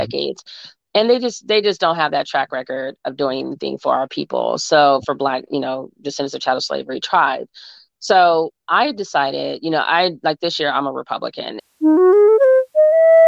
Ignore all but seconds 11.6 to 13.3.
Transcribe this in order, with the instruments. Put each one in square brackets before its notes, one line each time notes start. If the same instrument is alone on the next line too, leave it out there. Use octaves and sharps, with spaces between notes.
[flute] D#4
F#4
G#4
A4
C#5
C5
D#5
E5